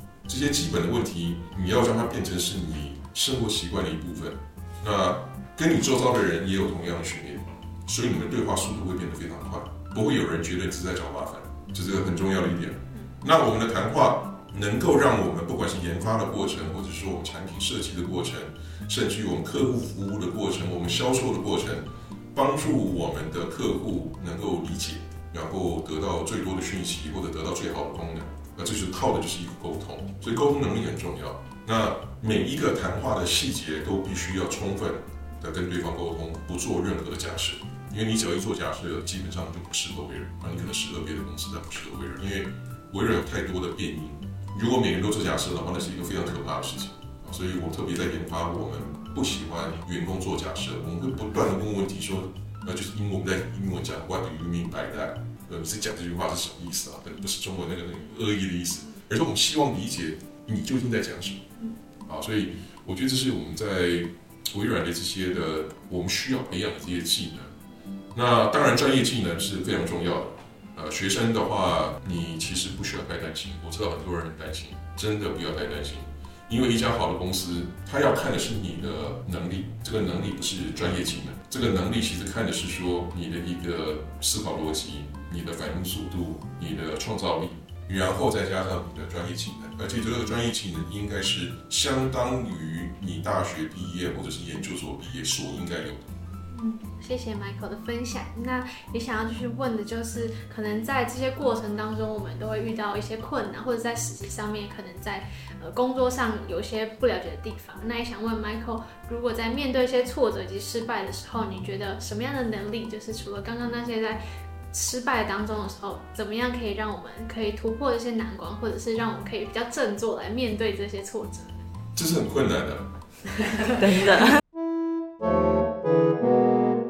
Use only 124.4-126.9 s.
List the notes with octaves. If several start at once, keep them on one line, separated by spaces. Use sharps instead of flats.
E4
D#2 F3 A3 A4 C#5
D3 E3 G#4 B4
B2 G#3 A#3 B3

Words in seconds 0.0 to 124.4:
这些基本的问题，你要让它变成是你生活习惯的一部分。那跟你周遭的人也有同样的训练，所以你们对话速度会变得非常快，不会有人觉得你是在找麻烦，这是个很重要的一点。那我们的谈话能够让我们不管是研发的过程，或者说我们产品设计的过程，甚至于我们客户服务的过程，我们销售的过程。帮助我们的客户能够理解，然后得到最多的讯息，或者得到最好的功能。那这就是靠的就是一个沟通，所以沟通能力很重要。那每一个谈话的细节都必须要充分的跟对方沟通，不做任何的假设，因为你只要一做假设，基本上就不适合微软。那你可能适合别的公司，但不适合微软，因为微软有太多的变因。如果每个人都做假设的话，那是一个非常可怕的事情。所以我特别在研发我们。不喜欢员工做假设，我们会不断的问问题，说，呃，就是因为我们在英文讲 What do you mean by that？呃，你在讲这句话是什么意思啊？不是中文那个那个恶意的意思，而是我们希望理解你究竟在讲什么。啊，所以我觉得这是我们在微软的这些的，我们需要培养的这些技能。那当然，专业技能是非常重要的。呃，学生的话，你其实不需要太担心。我知道很多人很担心，真的不要太担心。因为一家好的公司，他要看的是你的能力，这个能力不是专业技能，这个能力其实看的是说你的一个思考逻辑、你的反应速度、你的创造力，然后再加上你的专业技能，而且这个专业技能应该是相当于你大学毕业或者是研究所毕业所应该有的。嗯，谢谢 Michael 的分享。那也想要继续问的就是，可能在这些过程当中，我们都会遇到一些困难，或者在实习上面，可能在呃工作上有一些不了解的地方。那也想问 Michael，如果在面对一些挫折及失败的时候，你觉得什么样的能力，就是除了刚刚那些在 失败当中的时候，怎么样可以让我们可以突破这些难关，或者是让我们可以比较振作来面对这些挫折？这是很困难的，真的，